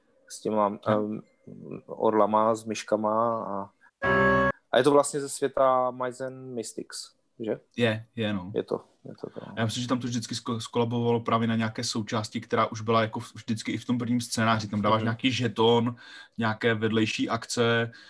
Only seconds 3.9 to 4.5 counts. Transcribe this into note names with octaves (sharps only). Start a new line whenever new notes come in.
C#2 C3 G3 C#5